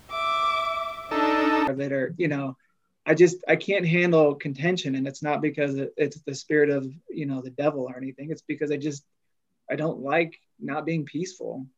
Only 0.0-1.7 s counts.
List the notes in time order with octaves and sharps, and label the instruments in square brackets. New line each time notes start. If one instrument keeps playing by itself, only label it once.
[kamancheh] E5 D6
[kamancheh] D4 [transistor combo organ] D#4 A4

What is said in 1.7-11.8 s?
of it. Or, you know, I just, I can't handle contention. And it's not because it's the spirit of, you know, the devil or anything. It's because I just, I don't like not being peaceful.